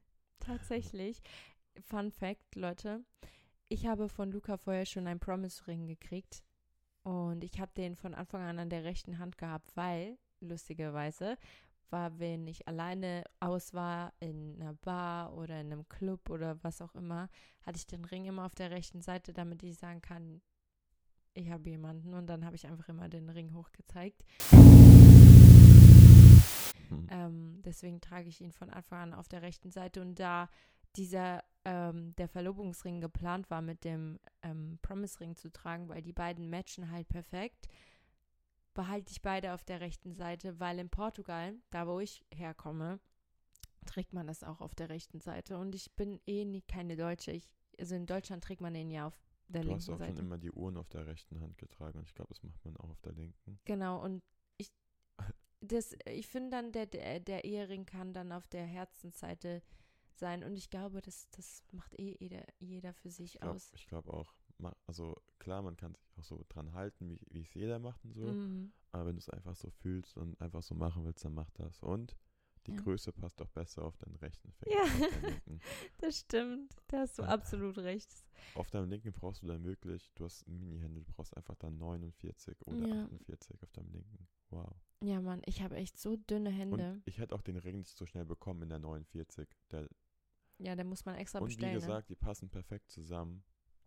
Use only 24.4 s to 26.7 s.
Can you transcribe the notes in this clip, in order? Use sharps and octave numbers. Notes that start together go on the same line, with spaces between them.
F1 A#1 C#4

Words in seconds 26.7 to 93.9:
Hm. Ähm, deswegen trage ich ihn von Anfang an auf der rechten Seite. Und da dieser, ähm, der Verlobungsring geplant war, mit dem ähm, Promise-Ring zu tragen, weil die beiden matchen halt perfekt, behalte ich beide auf der rechten Seite, weil in Portugal, da wo ich herkomme, trägt man das auch auf der rechten Seite. Und ich bin eh nie keine Deutsche. Ich, also in Deutschland trägt man den ja auf der Du hast linken auch Seite. schon immer die Uhren auf der rechten Hand getragen und ich glaube, das macht man auch auf der linken. Genau, und ich, das, ich finde dann, der, der, der Ehering kann dann auf der Herzensseite sein. Und ich glaube, das, das macht eh jeder, jeder für sich Ich glaube aus. glaub auch, ma- also klar, man kann sich auch so dran halten, wie wie es jeder macht und so. Mhm. Aber wenn du es einfach so fühlst und einfach so machen willst, dann mach das. Und die Ja. Größe passt auch besser auf deinen rechten Finger. Ja. Das stimmt. Da hast du Ja. absolut recht. Auf deinem linken brauchst du dann wirklich, du hast einen Mini-Händel, du brauchst einfach dann 49 oder Ja. 48 auf deinem linken. Wow. Ja, Mann, ich habe echt so dünne Hände. Und ich hätte auch den Ring nicht so schnell bekommen in der 49. Der, ja, da muss man extra und wie bestellen. ne? gesagt, die passen perfekt zusammen.